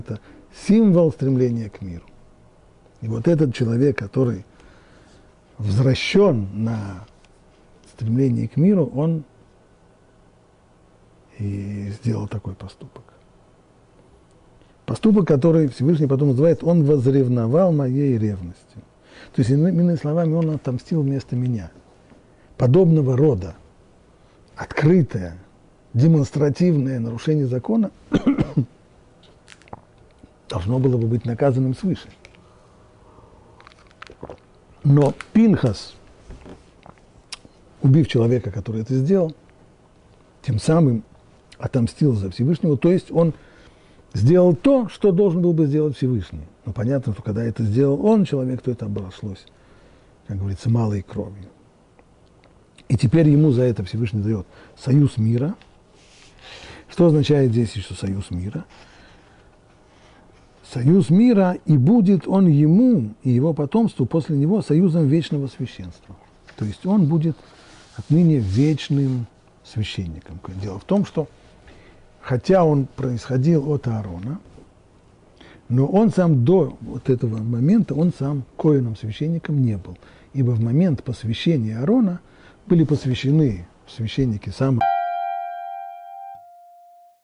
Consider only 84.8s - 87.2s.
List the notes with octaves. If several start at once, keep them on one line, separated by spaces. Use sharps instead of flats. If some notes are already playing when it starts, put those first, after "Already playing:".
F5 G5